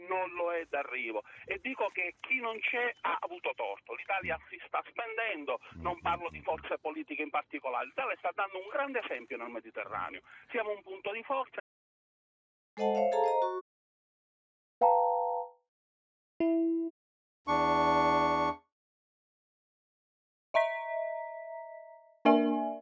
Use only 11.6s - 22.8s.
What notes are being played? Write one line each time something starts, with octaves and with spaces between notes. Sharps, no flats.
G#3 A4 C5 D#5 F#5 A5
C5 C#5 E5 F5
G#4 A4 F5 A5 A#5
C5 D#5 A#5
F#4 C#6
B4 F5 G5 A5 A#5
E4
E2 D4 C#6
D#5 E5 A#5 B6
A#3 D4 A#4 D5 E5 G#5